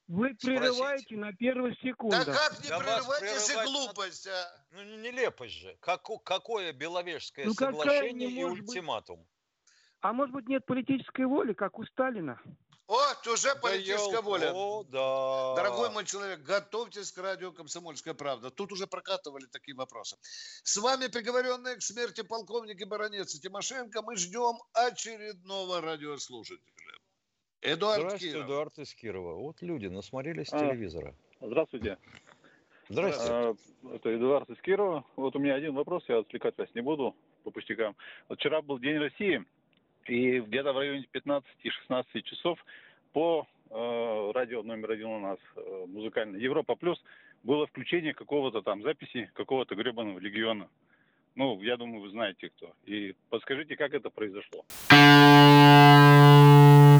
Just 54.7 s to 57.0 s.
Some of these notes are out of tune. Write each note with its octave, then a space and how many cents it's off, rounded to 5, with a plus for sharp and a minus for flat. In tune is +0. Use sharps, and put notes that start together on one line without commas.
D3 -30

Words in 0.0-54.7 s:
Вы прерываете Спросите. на первых секундах. Да как не да прерывать, если глупость, а? Ну, нелепость же. Как, какое Беловежское ну, соглашение и ультиматум? Быть... А может быть нет политической воли, как у Сталина? Вот, уже политическая воля. О, да. Дорогой мой человек, готовьтесь к радио «Комсомольская правда». Тут уже прокатывали такие вопросы. С вами приговоренные к смерти полковник и баронец Тимошенко. Мы ждем очередного радиослушателя. Эдуард Здравствуйте, Киров. Эдуард из Кирова. Вот люди насмотрелись а, телевизора. Здравствуйте. Здравствуйте. А, это Эдуард из Кирова. Вот у меня один вопрос, я отвлекать вас не буду по пустякам. Вот вчера был День России– и где-то в районе 15-16 часов по э, радио номер один у нас э, музыкальный Европа Плюс было включение какого-то там записи какого-то гребаного легиона. Ну, я думаю, вы знаете кто. И подскажите, как это произошло?